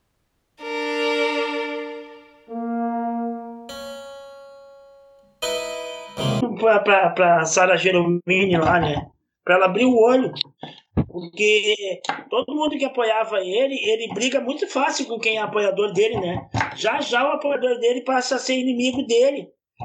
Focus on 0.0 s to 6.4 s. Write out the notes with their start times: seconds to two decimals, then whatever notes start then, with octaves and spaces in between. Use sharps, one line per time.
0.62 D4 A#4
2.49 A#3
3.69 C#4
5.42 D#4 E4 B4 D#5
6.17 C#2 C3 D#3 G#3 A#3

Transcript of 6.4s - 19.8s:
pra, pra, pra Sara Geromini lá, né? Pra ela abrir o olho. Porque todo mundo que apoiava ele, ele briga muito fácil com quem é apoiador dele, né? Já já o apoiador dele passa a ser inimigo dele.